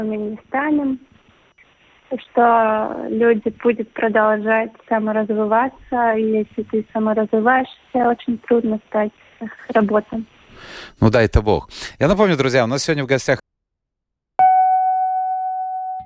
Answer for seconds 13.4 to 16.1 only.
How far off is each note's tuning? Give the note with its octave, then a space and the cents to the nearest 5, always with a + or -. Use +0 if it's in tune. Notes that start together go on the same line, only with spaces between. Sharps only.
F#5 +20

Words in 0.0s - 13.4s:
мы не станем что люди будут продолжать саморазвиваться, и если ты саморазвиваешься, очень трудно стать работом. Ну дай это бог. Я напомню, друзья, у нас сегодня в гостях